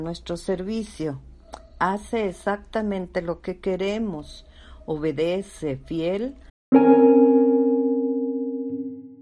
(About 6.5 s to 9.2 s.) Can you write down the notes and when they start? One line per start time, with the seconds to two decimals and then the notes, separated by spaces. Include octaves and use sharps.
6.72 C4 C#4 A#4 G#5